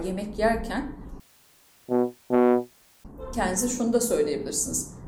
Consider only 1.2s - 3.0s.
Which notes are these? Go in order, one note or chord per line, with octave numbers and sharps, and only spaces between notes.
B2
B2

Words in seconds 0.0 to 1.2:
Yemek yerken